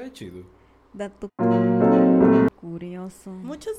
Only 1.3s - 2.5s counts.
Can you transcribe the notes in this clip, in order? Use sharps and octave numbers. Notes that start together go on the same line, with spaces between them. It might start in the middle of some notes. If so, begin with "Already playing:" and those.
A#2 F#3 A#3 F4
C3 F#3 C4 D#4 A4
C2 A#2 A3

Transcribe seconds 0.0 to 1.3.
ve chido. Dato